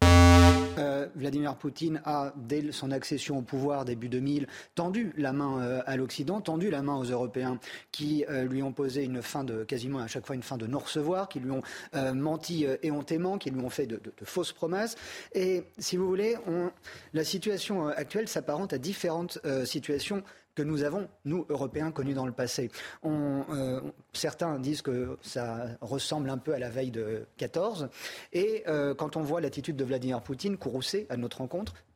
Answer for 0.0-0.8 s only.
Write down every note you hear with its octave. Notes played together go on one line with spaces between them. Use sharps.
F2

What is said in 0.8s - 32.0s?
Vladimir Poutine a, dès son accession au pouvoir début 2000, tendu la main à l'Occident, tendu la main aux Européens qui lui ont posé une fin de, quasiment à chaque fois une fin de non-recevoir, qui lui ont menti éhontément, qui lui fait de, fausses promesses. Et si vous voulez, la situation euh, actuelle s'apparente à différentes euh, situations que nous avons, nous, Européens, connues dans le passé. Euh, certains disent que ça ressemble un peu à la veille de 14. Et quand on voit l'attitude de Vladimir Poutine courroucé à notre rencontre,